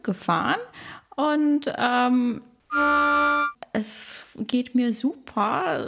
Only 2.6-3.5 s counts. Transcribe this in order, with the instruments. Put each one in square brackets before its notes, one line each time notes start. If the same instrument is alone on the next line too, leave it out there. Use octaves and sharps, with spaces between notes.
[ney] D4 [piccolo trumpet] D6 [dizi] F6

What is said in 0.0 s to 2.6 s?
gefahren. Und ähm,